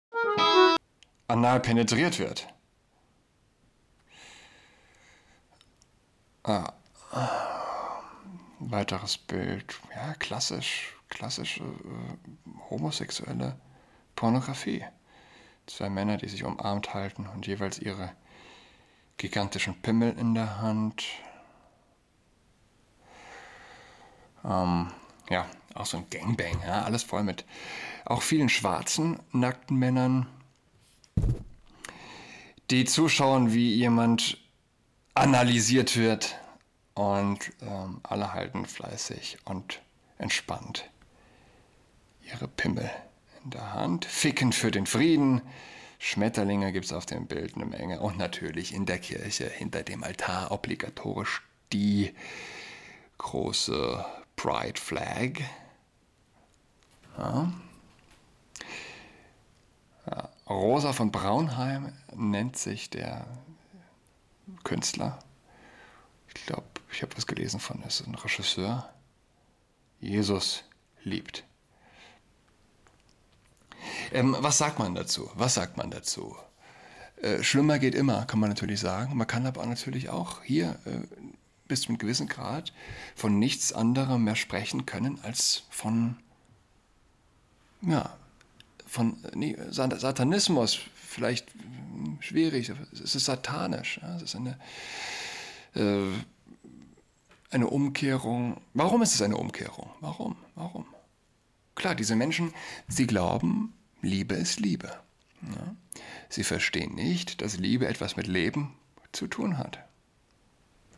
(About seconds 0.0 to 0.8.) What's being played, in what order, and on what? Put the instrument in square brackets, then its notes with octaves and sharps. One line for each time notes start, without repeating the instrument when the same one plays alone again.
[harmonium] A#4
G#4
[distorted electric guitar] E4 [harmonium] G#4
[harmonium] F#4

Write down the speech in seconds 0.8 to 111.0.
anal penetriert wird. Ah. Weiteres Bild. Ja, klassisch, klassische äh, homosexuelle Pornografie. Zwei Männer, die sich umarmt halten und jeweils ihre gigantischen Pimmel in der Hand. Ähm, ja, auch so ein Gangbang, ja, alles voll mit auch vielen schwarzen, nackten Männern, die zuschauen, wie jemand analysiert wird und ähm, alle halten fleißig und entspannt ihre Pimmel in der Hand. Ficken für den Frieden. Schmetterlinge gibt es auf dem Bild eine Menge. Und natürlich in der Kirche hinter dem Altar obligatorisch die große Pride Flag. Ja. Rosa von Braunheim nennt sich der Künstler. Ich glaube, ich habe was gelesen von, ist ein Regisseur. Jesus liebt. Ähm, was sagt man dazu? Was sagt man dazu? Äh, schlimmer geht immer, kann man natürlich sagen. Man kann aber natürlich auch hier äh, bis zu einem gewissen Grad von nichts anderem mehr sprechen können als von, ja, von nee, Satanismus. Vielleicht hm, schwierig, es ist satanisch. Ja? Es ist eine äh, eine Umkehrung. Warum ist es eine Umkehrung? Warum? Warum? Klar, diese Menschen, sie glauben, Liebe ist Liebe. Ja? Sie verstehen nicht, dass Liebe etwas mit Leben zu tun hat.